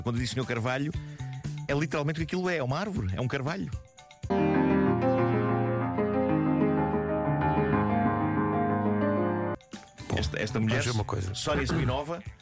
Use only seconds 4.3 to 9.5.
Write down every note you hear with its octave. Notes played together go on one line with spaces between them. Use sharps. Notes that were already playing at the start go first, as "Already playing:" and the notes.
Already playing: F2 G3 A#3
D#3
F2
G3
A#2
C4
A#2
G#3
A#2
C4
F2
G#3
C4
D#3
F2
G#3
D#2
G#3
D#4
D3
D#2
G#3
G#2
A#3
G#2
D#3
G#2
A#3
G#2
G#3
D4
F3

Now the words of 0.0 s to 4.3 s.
Quando diz Sr. Carvalho, é literalmente o que aquilo é: é uma árvore, é um carvalho.